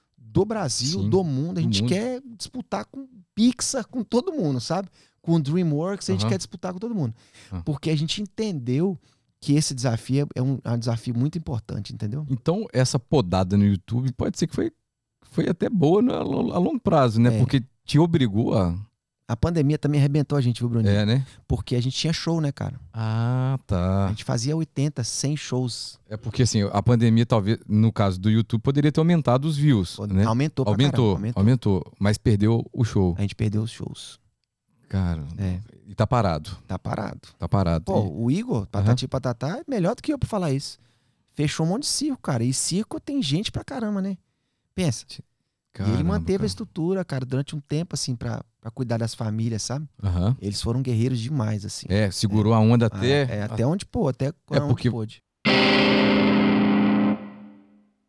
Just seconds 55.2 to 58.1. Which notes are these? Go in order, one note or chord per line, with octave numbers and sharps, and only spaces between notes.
G#3 C4 D4 G4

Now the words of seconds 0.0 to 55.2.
do Brasil, Sim, do mundo. A gente mundo. quer disputar com Pixar, com todo mundo, sabe? Com o DreamWorks, a gente Aham. quer disputar com todo mundo. Ah. Porque a gente entendeu que esse desafio é um, é um desafio muito importante, entendeu? Então, essa podada no YouTube pode ser que foi, foi até boa no- a, lo- a longo prazo, né? É. Porque te obrigou a. A pandemia também arrebentou a gente, viu, Bruninho? É, né? Porque a gente tinha show, né, cara? Ah, A tá. gente fazia 80, 100 shows. É porque assim, a pandemia, talvez, no caso do YouTube, poderia ter aumentado os views. Né? Aumentou Aumentou, caramba, aumentou. aumentou, mas perdeu o show. A gente perdeu os shows. Cara, É. e tá parado. Tá parado. Tá parado. Pô, E- o Igor, Patati Patatá, é melhor do que eu pra falar isso. Fechou um monte de circo, cara. E circo tem gente pra caramba, né? Pensa. e ele Caramba, manteve a cara. estrutura, cara, durante um tempo, assim, pra, pra cuidar das famílias, sabe? Aham. Eles foram guerreiros demais, assim. É, segurou a onda Ah, até. é, até onde pô, até onde porque pôde.